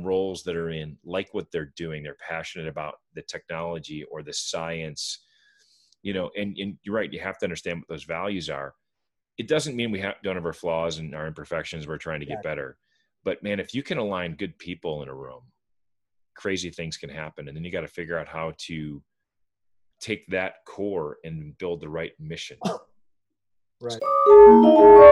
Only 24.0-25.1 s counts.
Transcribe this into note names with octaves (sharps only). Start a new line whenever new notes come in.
C#5 D6 D#6
G#4 A5
A#3 E4
D#4 E4 D#5 F5
G#4 E5 A5
D5 C#6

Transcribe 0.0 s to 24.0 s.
roles that are in like what they're doing they're passionate about the technology or the science. You know and, and you're right you have to understand what those values are. It doesn't mean we have, don't have our flaws and our imperfections we're trying to get better but man if you can align good people in a room crazy things can happen. And then you got to figure out how to take that core and build the right mission. Right.